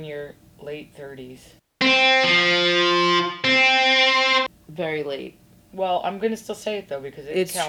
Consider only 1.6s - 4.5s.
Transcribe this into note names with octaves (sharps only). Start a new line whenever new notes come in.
C4
F3
C4